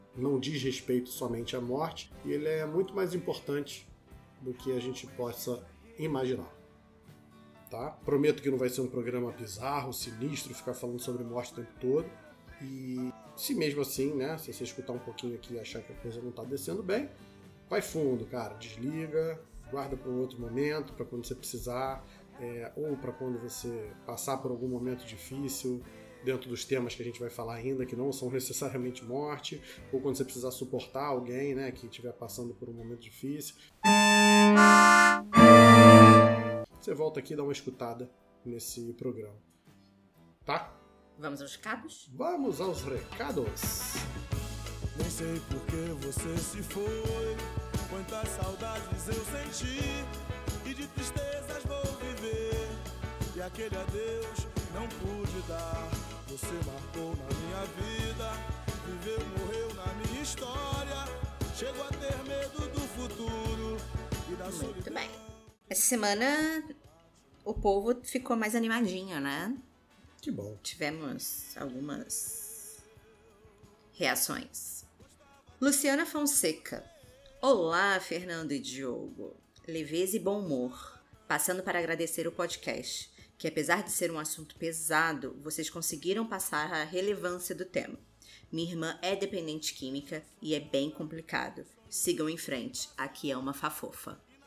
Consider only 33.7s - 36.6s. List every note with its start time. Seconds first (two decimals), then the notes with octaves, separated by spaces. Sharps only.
33.85 G#3 A5
34.56 D4 F4
35.35 A2 A#3 D5 D6